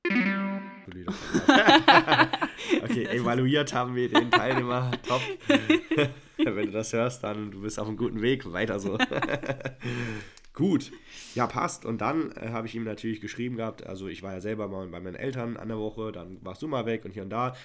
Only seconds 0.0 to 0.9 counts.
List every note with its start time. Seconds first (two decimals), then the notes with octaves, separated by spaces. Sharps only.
0.05 F4
0.10 G3
0.15 B3
0.20 F#3
0.26 G3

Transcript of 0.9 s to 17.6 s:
Solider Kandidat. okay, evaluiert haben wir den Teilnehmer. Top. Wenn du das hörst, dann du bist auf einem guten Weg. Weiter so. Gut, ja, passt. Und dann äh, habe ich ihm natürlich geschrieben gehabt, also ich war ja selber mal bei meinen Eltern an der Woche, dann warst du mal weg und hier und da.